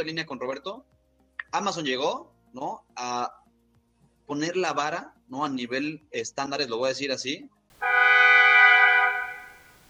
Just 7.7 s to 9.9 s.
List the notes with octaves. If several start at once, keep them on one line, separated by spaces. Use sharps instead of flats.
G#4 B4 F#5 G5